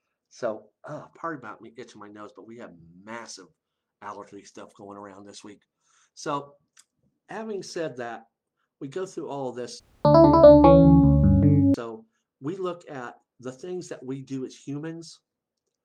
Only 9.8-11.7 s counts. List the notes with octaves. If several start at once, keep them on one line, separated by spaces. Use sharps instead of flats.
D2 D4
E4
C#3 D4
E4
D2 D4
E3 C#4
D2
D2
G2
D3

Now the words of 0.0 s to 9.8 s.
So, uh, pardon about me itching my nose, but we have massive allergy stuff going around this week. So, having said that, we go through all of this.